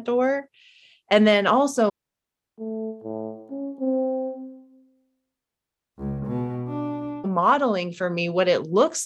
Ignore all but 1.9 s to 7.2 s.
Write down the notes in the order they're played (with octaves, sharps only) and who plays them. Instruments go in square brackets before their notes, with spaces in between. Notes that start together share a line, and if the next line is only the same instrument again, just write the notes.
[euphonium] A3
A2
C#4
C4
[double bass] C#2
B2
D4